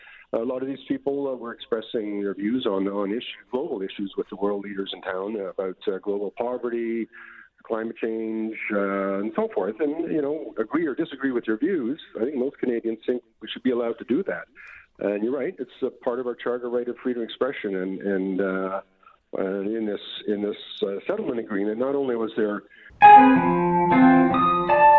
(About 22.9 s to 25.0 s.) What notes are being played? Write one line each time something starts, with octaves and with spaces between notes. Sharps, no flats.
G#4 G#5
C4 B4
F3
E3 C4 F4
F3 D#6
D5 A5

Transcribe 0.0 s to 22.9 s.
A lot of these people uh, were expressing their views on on issue, global issues with the world leaders in town about uh, global poverty, climate change, uh, and so forth. And, you know, agree or disagree with your views. I think most Canadians think we should be allowed to do that. And you're right; it's a part of our charter right of freedom of expression. And and uh, uh, in this in this uh, settlement agreement, not only was there